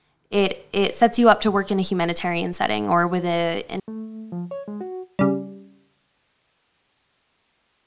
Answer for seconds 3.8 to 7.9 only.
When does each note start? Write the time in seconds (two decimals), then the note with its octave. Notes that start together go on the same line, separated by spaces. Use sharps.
3.88 A3
4.32 F3
4.51 C#5
4.68 G#3
4.81 F#4
5.19 C#3 G3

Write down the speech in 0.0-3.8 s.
it it sets you up to work in a humanitarian setting or with a, an